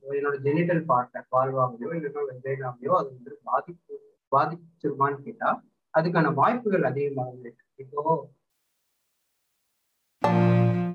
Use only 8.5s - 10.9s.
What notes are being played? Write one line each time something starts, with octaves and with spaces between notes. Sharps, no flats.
A#2 F3 D4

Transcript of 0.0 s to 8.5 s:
என்னோட ஜெனிட்டல் பார்ட்டை வாழ்வாகலையோ இல்லைன்னா வெங்காயனாவையோ அது வந்து பாதிப்பு பாதிச்சிருமான்னு கேட்டா அதுக்கான வாய்ப்புகள் அதிகமாக இருக்கு. இப்போ